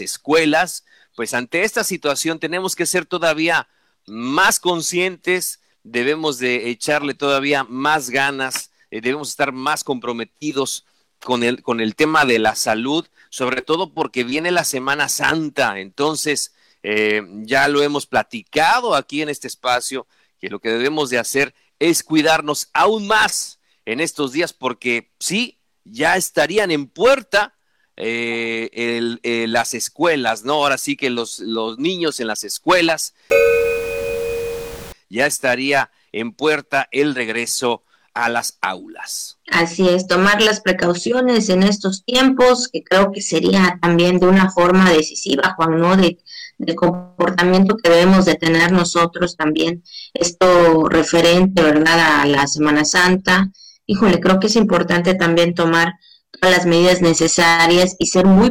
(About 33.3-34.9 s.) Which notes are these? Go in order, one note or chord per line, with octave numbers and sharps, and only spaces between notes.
A#4 C#5 D#7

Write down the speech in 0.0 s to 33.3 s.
escuelas, pues ante esta situación tenemos que ser todavía más conscientes, debemos de echarle todavía más ganas, eh, debemos estar más comprometidos con el, con el tema de la salud, sobre todo porque viene la Semana Santa. Entonces, eh, ya lo hemos platicado aquí en este espacio, que lo que debemos de hacer es cuidarnos aún más en estos días, porque sí, ya estarían en puerta eh, eh, las escuelas, ¿no? Ahora sí que los, niños en las escuelas